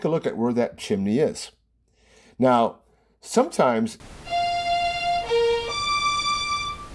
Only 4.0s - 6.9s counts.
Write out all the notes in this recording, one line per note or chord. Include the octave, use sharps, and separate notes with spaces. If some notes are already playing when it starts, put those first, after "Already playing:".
F5
A#4
D6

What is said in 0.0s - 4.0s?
a look at where that chimney is. Now, sometimes